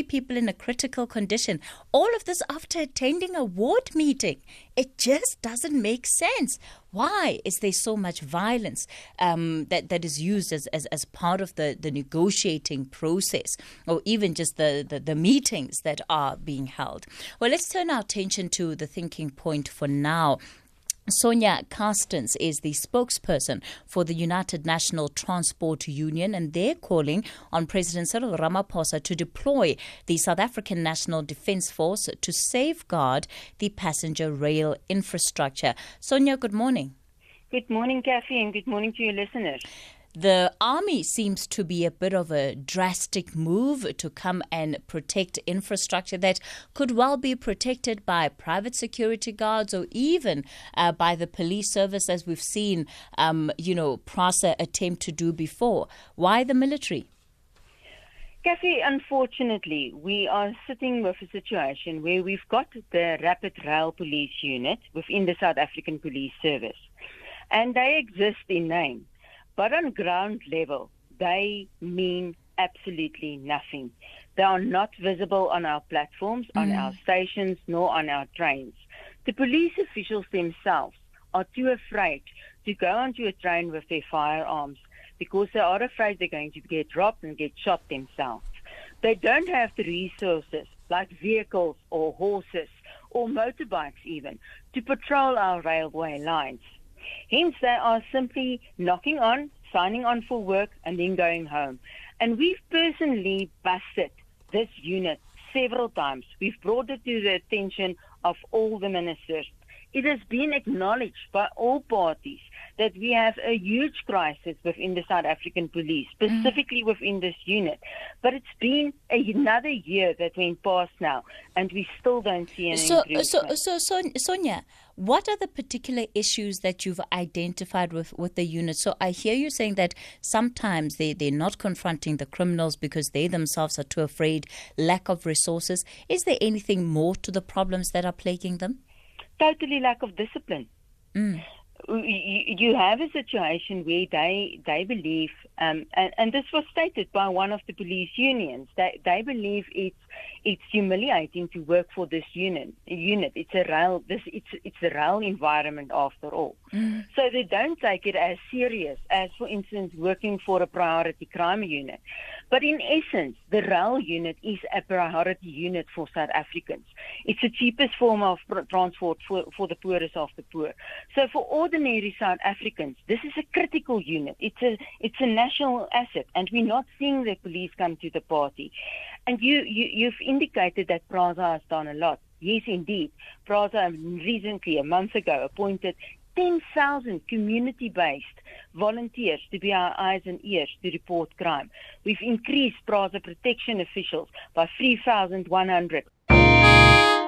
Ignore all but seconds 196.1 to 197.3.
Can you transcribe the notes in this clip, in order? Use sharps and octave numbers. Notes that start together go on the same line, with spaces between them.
C#2 A#2 D#4 F4 D7
G#4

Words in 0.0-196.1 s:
people in a critical condition all of this after attending a ward meeting. It just doesn't make sense. Why is there so much violence um, that, that is used as, as, as part of the, the negotiating process or even just the, the, the meetings that are being held? Well, let's turn our attention to the thinking point for now. Sonja Carstens is the spokesperson for the United National Transport Union, and they're calling on President Cyril Ramaphosa to deploy the South African National Defence Force to safeguard the passenger rail infrastructure. Sonja, good morning. Good morning, Kathy, and good morning to your listeners. The army seems to be a bit of a drastic move to come and protect infrastructure that could well be protected by private security guards or even uh, by the police service, as we've seen, um, you know, PRASA attempt to do before. Why the military? Kathy, unfortunately, we are sitting with a situation where we've got the Rapid Rail Police Unit within the South African Police Service, and they exist in name but on ground level, they mean absolutely nothing. They are not visible on our platforms, mm. on our stations, nor on our trains. The police officials themselves are too afraid to go onto a train with their firearms because they are afraid they're going to get robbed and get shot themselves. They don't have the resources like vehicles or horses or motorbikes even to patrol our railway lines. Hence, they are simply knocking on, signing on for work, and then going home. And we've personally busted this unit several times. We've brought it to the attention of all the ministers. It has been acknowledged by all parties that we have a huge crisis within the South African police, mm. specifically mm. within this unit. But it's been another year that went past now, and we still don't see any so, improvement. So, so, so, Sonja, what are the particular issues that you've identified with, with the unit? So I hear you saying that sometimes they, they're not confronting the criminals because they themselves are too afraid, lack of resources. Is there anything more to the problems that are plaguing them? Totally lack of discipline. Mm you have a situation where they they believe, um, and, and this was stated by one of the police unions, they they believe it's it's humiliating to work for this unit. Unit, it's a rail. This it's it's a rail environment after all. Mm. So they don't take it as serious as, for instance, working for a priority crime unit. But in essence, the rail unit is a priority unit for South Africans. It's the cheapest form of transport for for the poorest of the poor. So for ordinary South Africans, this is a critical unit. It's a it's a national asset, and we're not seeing the police come to the party. And you you you've indicated that PRASA has done a lot. Yes, indeed. PRASA um, recently, a month ago, appointed 10,000 community-based volunteers to be our eyes and ears to report crime. We've increased PRASA protection officials by 3,100,